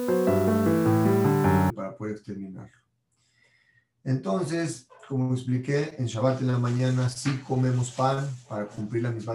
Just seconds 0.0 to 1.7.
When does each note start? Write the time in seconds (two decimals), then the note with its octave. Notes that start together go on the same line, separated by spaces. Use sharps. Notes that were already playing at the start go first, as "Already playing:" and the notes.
Already playing: B3
0.08 F#3 C5
0.27 G2 E5
0.47 A3
0.66 E3
0.85 A2
1.05 G3
1.24 D3
1.44 F#2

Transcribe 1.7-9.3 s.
para poder exterminarlo. Entonces, como expliqué, en Shabbat en la mañana sí comemos pan para cumplir la misma